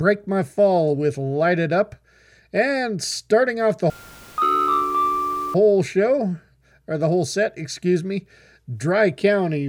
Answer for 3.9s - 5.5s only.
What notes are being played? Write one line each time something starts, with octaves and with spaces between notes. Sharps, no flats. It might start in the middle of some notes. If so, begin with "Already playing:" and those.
Already playing: F6
D#6
D4 F#4 A4 E6
D6
D6